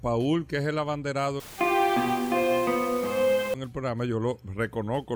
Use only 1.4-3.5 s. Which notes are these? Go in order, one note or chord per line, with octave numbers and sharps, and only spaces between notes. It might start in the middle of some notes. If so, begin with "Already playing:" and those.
F4 G4
B2
F4 C5
B3
G#2 C5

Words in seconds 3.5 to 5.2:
en el programa, yo lo reconozco,